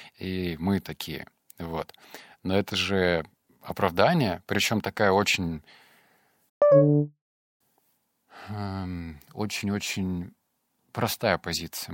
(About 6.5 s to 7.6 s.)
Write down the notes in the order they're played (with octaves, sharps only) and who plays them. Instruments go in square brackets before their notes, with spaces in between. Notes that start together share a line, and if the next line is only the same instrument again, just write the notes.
[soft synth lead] D5
[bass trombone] D3 [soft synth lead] C#5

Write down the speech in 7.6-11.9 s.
эм, очень-очень простая позиция.